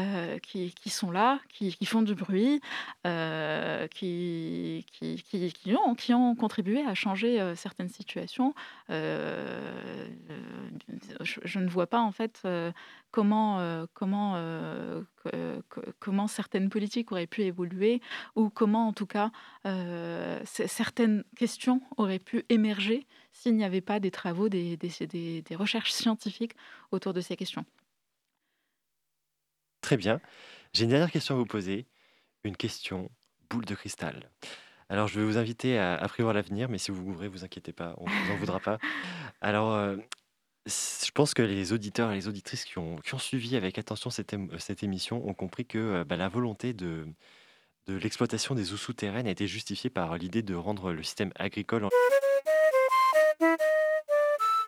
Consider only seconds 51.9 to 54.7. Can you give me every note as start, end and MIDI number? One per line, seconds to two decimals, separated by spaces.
51.91 52.08 71
52.10 52.18 73
52.22 52.38 73
52.46 52.71 75
52.72 52.90 72
52.90 53.13 84
53.14 53.31 75
53.40 53.54 64
53.59 53.98 75
54.09 54.36 74
54.39 54.61 88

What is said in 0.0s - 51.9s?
qui, sont là, qui, font du bruit, qui, ont, contribué à changer certaines situations. Je, ne vois pas en fait comment, comment, comment certaines politiques auraient pu évoluer ou comment en tout cas certaines questions auraient pu émerger s'il n'y avait pas des travaux, des, des, recherches scientifiques autour de ces questions. Très bien. J'ai une dernière question à vous poser. Une question boule de cristal. Alors, je vais vous inviter à, à prévoir l'avenir, mais si vous ouvrez, vous inquiétez pas, on ne vous en voudra pas. Alors, euh, je pense que les auditeurs et les auditrices qui ont, qui suivi avec attention cette, cette émission ont compris que euh, bah, la volonté de, l'exploitation des eaux souterraines a été justifiée par l'idée de rendre le système agricole en